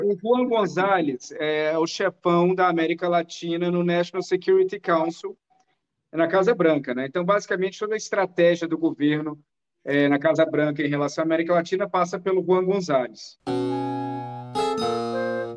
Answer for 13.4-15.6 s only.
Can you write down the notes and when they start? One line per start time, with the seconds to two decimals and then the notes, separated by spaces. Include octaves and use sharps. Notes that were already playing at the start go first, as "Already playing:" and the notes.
13.47 B2 C#4 F#4
13.70 G#5
14.55 C4 G#4 A4 E5
14.78 A#2 A#3 D#6
15.13 C5